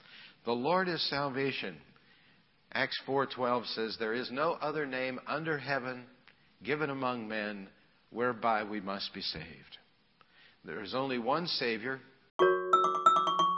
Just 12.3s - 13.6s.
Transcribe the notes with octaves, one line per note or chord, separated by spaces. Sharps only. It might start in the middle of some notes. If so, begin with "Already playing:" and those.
F#4 A#4 C#5 C#6
E6
D6
D6
E6
D6
C#6
C#6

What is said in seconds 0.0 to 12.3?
The Lord is salvation. Acts 4:12 says there is no other name under heaven given among men whereby we must be saved. There is only one savior